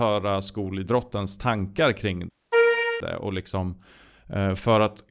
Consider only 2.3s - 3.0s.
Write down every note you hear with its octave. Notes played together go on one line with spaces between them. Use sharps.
A#4